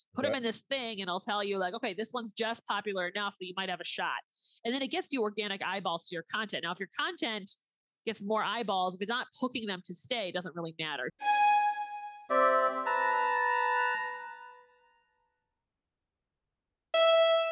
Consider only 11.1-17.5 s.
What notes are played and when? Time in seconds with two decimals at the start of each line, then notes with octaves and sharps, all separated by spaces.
11.21 G#5
12.30 C4 G4 D5 E5
12.86 B4 A5 A#5
16.94 E5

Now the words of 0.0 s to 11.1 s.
put them in this thing, and I'll tell you, like, okay, this one's just popular enough that you might have a shot. And then it gets you organic eyeballs to your content. Now, if your content gets more eyeballs, if it's not hooking them to stay, it doesn't really matter.